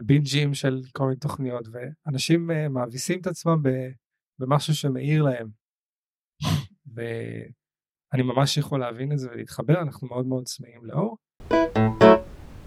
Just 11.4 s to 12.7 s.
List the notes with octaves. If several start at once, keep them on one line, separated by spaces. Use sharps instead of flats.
E4 B4
A2
F#3 A3 E4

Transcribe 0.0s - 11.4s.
בינג'ים של כל מיני תוכניות ואנשים אה, מאביסים את עצמם במשהו שמאיר להם. ואני ממש יכול להבין את זה ולהתחבר אנחנו מאוד מאוד צמאים לאור.